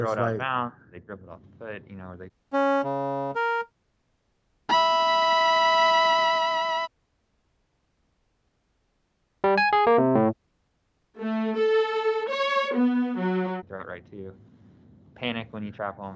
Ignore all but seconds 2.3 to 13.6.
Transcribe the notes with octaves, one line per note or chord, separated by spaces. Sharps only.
C#4
C#3
A#4
E5 B5
G3
G#5
G#4
A#3
C3
A2
A3
A4
C#5
B3
F#3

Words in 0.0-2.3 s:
throw it out of bounds, they dribble it off the foot, you know, or they